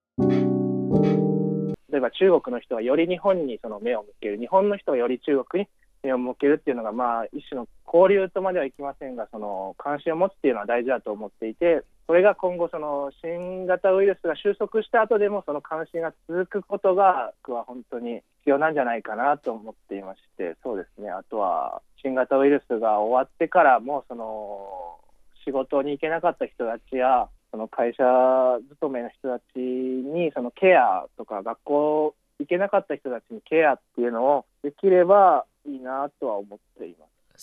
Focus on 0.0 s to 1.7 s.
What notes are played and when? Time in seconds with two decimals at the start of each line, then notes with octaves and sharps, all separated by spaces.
0.18 C3 G3 D4 F#4
0.91 D#3 G3 D4 A4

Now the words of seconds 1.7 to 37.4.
例えば中国の人はより日本にその目を向ける、日本の人はより中国に目を向けるっていうのが、まあ、一種の交流とまではいきませんが、その関心を持つっていうのは大事だと思っていて、それが今後、その新型ウイルスが収束した後でも、その関心が続くことが、僕は本当に必要なんじゃないかなと思っていまして、そうですね、あとは新型ウイルスが終わってからも、その仕事に行けなかった人たちや、その会社勤めの人たちに、そのケアとか、学校行けなかった人たちにケアっていうのをできればいいなとは思っています。